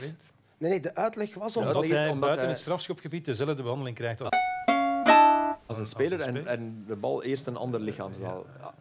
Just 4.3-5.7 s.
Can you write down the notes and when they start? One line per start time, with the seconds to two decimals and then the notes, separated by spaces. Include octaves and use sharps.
4.33 F#5
4.68 C#4 F5
5.06 D4 E4 D#5 A5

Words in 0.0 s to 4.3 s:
vreemd. Nee, nee, de uitleg was omdat, omdat hij buiten het strafschopgebied dezelfde behandeling krijgt als,